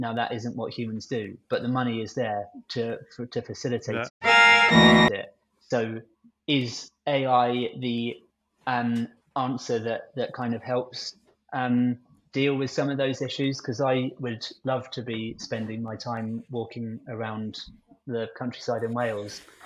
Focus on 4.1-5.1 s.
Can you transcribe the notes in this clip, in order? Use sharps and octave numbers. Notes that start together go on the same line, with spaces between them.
A#4 F5 G#5 E6
D2 B2 E3 A#3 A#6